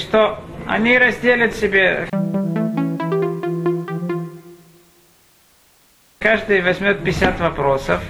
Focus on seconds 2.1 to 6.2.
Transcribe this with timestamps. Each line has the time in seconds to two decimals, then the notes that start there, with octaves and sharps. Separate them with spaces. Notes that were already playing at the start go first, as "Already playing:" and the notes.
2.12 E3 G3
2.34 G3
2.41 E3
2.56 A3
2.71 E3
2.77 C#4
3.00 E3 E4
3.12 G4
3.22 F4
3.43 E3 F4
3.66 F4
3.87 E3 G4
4.00 F3
4.09 F4
4.12 E3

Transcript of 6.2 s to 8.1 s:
каждый возьмет 50 вопросов,